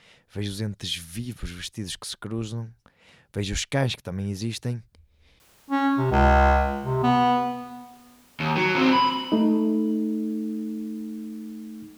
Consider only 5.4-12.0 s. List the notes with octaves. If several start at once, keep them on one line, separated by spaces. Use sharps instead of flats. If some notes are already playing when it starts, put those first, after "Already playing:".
C#4
C3
C#2
C3
B3
D#2
F#3
F#3 C4
B5
A3 D#4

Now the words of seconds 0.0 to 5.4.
vejo os entes vivos vestidos que se cruzam, vejo os cães que também existem